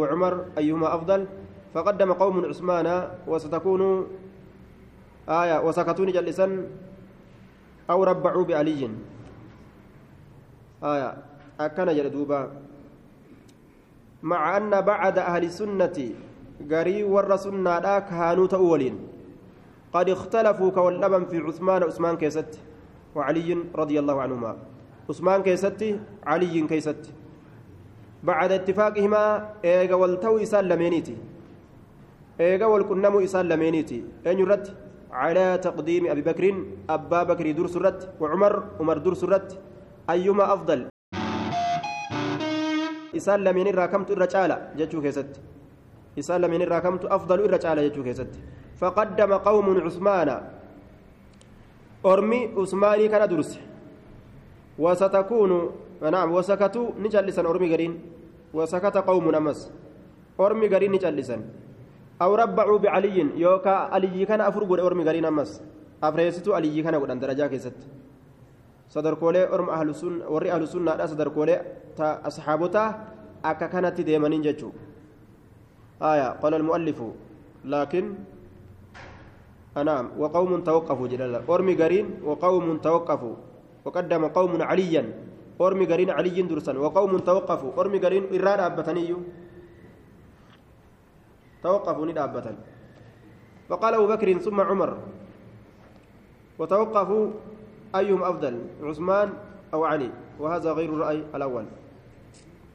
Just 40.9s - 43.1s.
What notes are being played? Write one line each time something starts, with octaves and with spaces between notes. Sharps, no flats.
F#2 A2
D#2 F5
G#5
A#2 D3
D#4